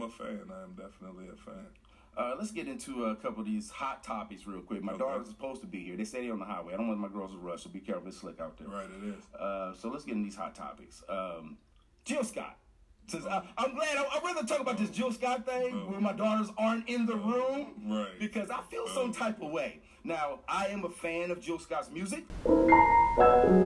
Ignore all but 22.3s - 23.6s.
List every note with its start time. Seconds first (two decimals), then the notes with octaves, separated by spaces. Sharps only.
22.45 E4 A#4 C5
22.68 A#5 B5 C7
23.17 B4 C#5 D#5 F#5 E6 G#6
23.43 F#3 G#3 G#4